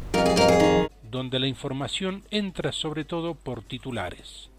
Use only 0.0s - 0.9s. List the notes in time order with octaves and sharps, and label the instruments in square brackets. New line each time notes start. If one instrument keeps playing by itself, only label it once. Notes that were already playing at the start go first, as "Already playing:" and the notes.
[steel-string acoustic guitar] F2 A#4
G#4
F2 A#4
G#4
D#3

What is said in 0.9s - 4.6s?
donde la información entra sobre todo por titulares.